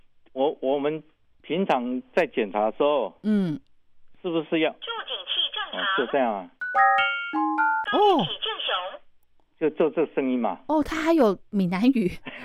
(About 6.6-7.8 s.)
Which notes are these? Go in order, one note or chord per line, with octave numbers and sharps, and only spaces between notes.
F#6
C#5 G5 D#6 E6 G#6 A#6
F6 C#7 E7 F7 G7
D#4 G#5 C6
A5 F6 F#6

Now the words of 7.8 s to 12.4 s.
哦起正雄。就就这声音嘛？哦，它还有闽南语，